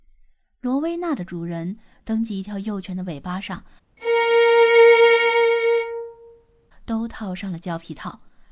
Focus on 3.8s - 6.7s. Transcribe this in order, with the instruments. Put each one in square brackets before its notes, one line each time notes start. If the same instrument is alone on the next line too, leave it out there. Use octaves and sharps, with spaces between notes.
[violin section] A#4 C#7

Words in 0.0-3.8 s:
罗威纳的主人等几条幼犬的尾巴上